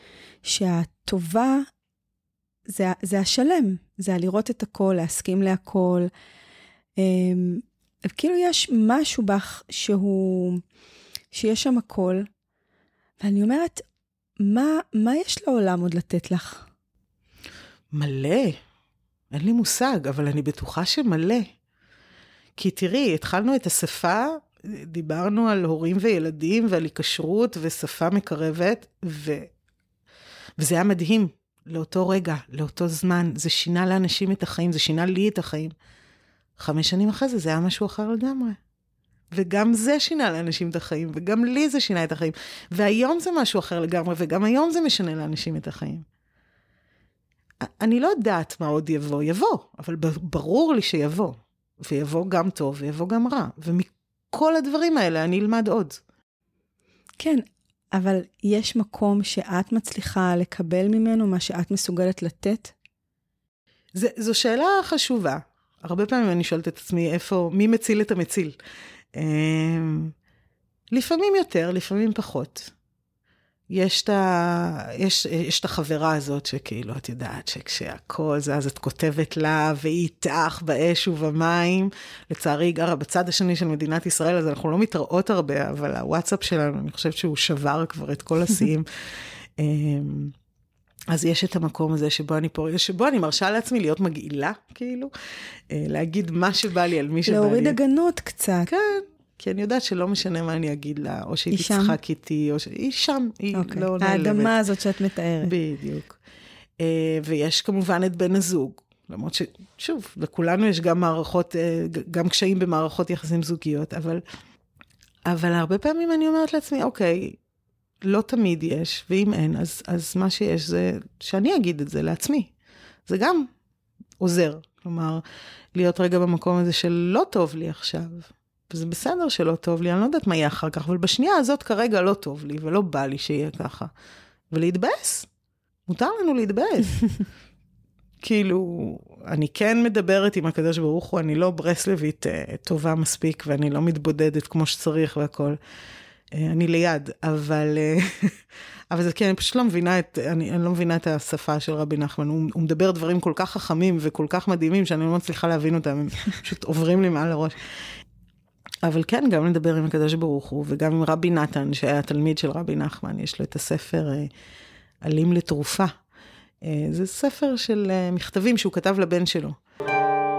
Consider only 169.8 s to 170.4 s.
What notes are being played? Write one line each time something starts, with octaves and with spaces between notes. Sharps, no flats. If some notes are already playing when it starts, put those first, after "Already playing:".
Already playing: D3 G#3 D4
G5